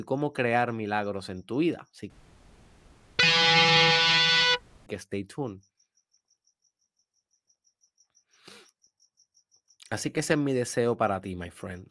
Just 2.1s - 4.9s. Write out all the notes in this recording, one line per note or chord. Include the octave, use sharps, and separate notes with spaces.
B4 G#5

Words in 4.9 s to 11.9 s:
que stay tuned. Así que ese es mi deseo para ti, my friend.